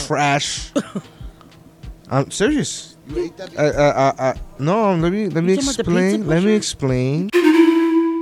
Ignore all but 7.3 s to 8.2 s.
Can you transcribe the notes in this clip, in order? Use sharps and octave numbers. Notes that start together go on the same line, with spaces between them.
F4
D#4
E4